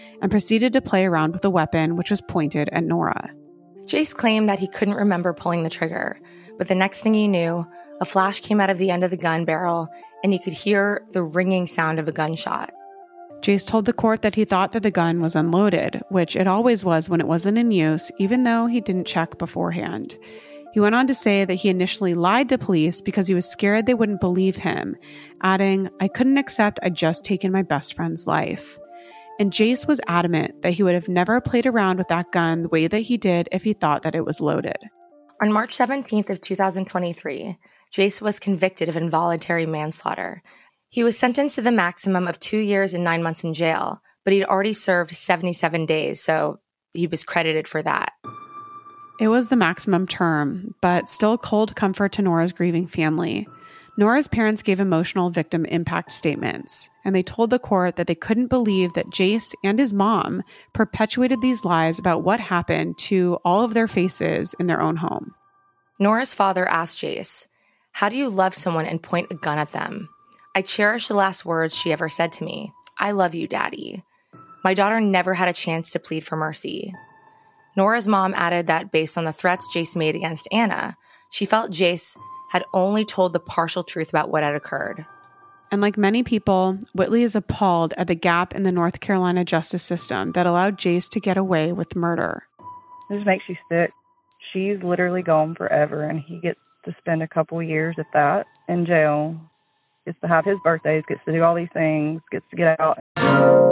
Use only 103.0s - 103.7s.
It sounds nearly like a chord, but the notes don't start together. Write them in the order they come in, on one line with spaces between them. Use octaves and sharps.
F3 A#3 C#3 G3 F4